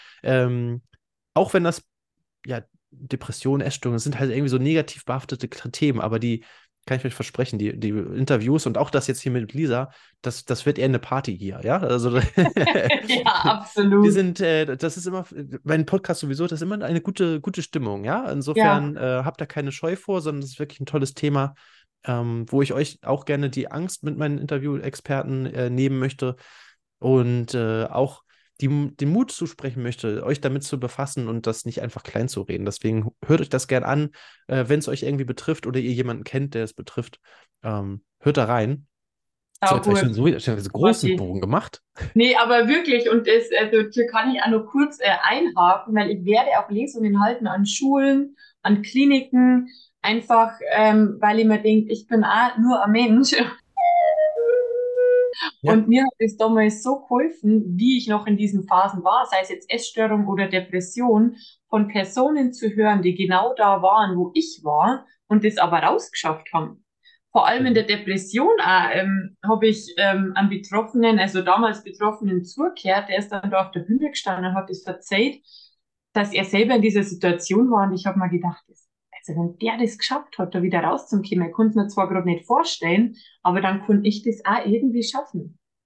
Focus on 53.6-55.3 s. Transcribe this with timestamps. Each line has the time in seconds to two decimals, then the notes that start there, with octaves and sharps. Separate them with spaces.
53.77 G5
53.81 F5
54.01 D#5
54.37 A#4
54.48 B4
54.95 B4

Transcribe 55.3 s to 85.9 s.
Ja. Und mir hat es damals so geholfen, wie ich noch in diesen Phasen war, sei es jetzt Essstörung oder Depression, von Personen zu hören, die genau da waren, wo ich war und das aber rausgeschafft haben vor allem in der Depression auch, ähm, habe ich ähm, einen Betroffenen, also damals Betroffenen zugehört, der ist dann da auf der Bühne gestanden und hat das verzeiht, dass er selber in dieser Situation war und ich habe mir gedacht, also wenn der das geschafft hat, da wieder rauszukommen, ich konnte es mir zwar gerade nicht vorstellen, aber dann konnte ich das auch irgendwie schaffen.